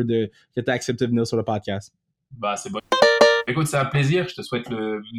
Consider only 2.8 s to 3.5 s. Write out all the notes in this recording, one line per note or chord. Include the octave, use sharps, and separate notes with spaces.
C5
A#4 D5
A#4 D5